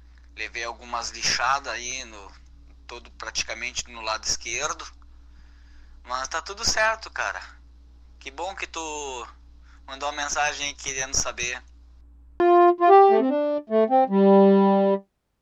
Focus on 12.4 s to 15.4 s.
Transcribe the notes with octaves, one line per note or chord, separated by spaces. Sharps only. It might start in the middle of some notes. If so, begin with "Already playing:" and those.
Already playing: F4
F4
G4
A3
C4
D4
A3
C4
G3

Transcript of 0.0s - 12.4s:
Levei algumas lixadas aí no todo praticamente no lado esquerdo. Mas tá tudo certo, cara. Que bom que tu mandou uma mensagem querendo saber.